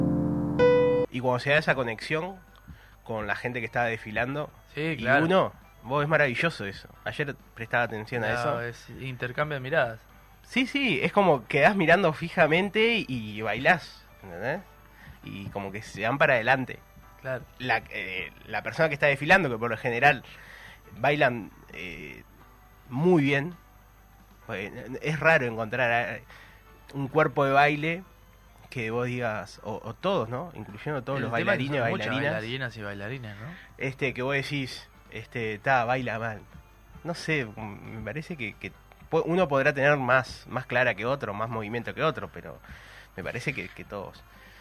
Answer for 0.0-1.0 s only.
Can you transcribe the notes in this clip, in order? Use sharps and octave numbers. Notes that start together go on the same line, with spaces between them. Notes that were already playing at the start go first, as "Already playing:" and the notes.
Already playing: F1 F2 D3 F3
B4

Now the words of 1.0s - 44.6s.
Y cuando se da esa conexión con la gente que está desfilando, Sí, y claro. uno, vos es maravilloso eso. Ayer prestaba atención a eso. es intercambio de miradas. Sí, sí, es como quedás mirando fijamente y bailás, ¿entendés? Y como que se van para adelante. Claro. La, eh, la persona que está desfilando, que por lo general bailan eh, muy bien, pues, es raro encontrar eh, un cuerpo de baile que vos digas, o, o todos, ¿no? Incluyendo todos El los bailarines bailarinas, bailarinas y bailarines, ¿no? este que vos decís, este, ta, baila mal. No sé, me parece que, que uno podrá tener más, más clara que otro, más movimiento que otro, pero me parece que, que todos.